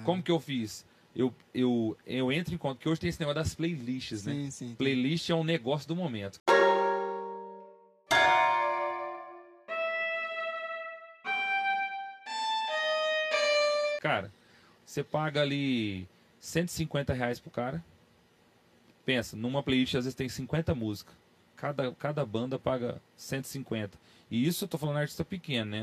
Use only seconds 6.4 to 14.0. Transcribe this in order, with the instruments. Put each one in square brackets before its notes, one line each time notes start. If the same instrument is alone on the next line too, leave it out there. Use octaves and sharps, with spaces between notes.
[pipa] G3 A#4 C#5
[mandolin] F4 F#5 [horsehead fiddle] D5 [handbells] E5 F6 [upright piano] A#5 G#6
[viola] E5
G5
[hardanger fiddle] A5
D#5
D5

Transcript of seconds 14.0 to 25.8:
Cara, você paga ali 150 reais pro cara. Pensa, numa playlist às vezes tem 50 músicas. Cada, cada banda paga 150. E isso eu tô falando artista pequeno, né?